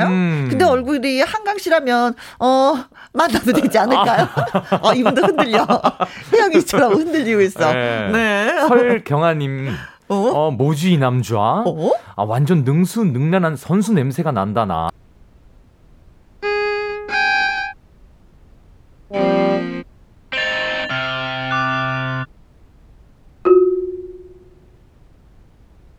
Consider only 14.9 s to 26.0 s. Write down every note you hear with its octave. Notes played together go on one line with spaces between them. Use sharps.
G#4
G5 G#5
F3 G3 A#3 C4
C4 D#4 A6 F7 G7
C3 F6
D6 F#6
F4 F#4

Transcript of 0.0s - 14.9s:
음. 근데 얼굴이 한강 씨라면, 어, 만나도 되지 않을까요? 아. 어, 이분도 흔들려. 혜영이처럼 흔들리고 있어. 네. 네. 설경아님. 어? 어 뭐지 이 남자? 어? 아 완전 능수 능란한 선수 냄새가 난다 나.